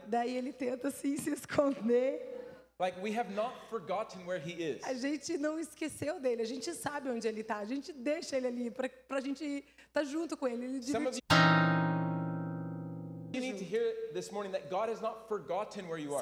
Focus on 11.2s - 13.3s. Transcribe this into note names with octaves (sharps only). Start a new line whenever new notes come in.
A#2 E3 C4 C#4 D#4 A#5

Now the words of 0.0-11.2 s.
daí ele tenta assim se esconder. Like we have not forgotten where he is. A gente não esqueceu dele, a gente sabe onde ele tá. A gente deixa ele ali pra, pra gente estar junto com ele, ele Some of